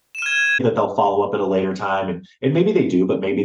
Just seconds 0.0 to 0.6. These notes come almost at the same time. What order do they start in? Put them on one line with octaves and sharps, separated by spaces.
E7 D#7 F6 G#6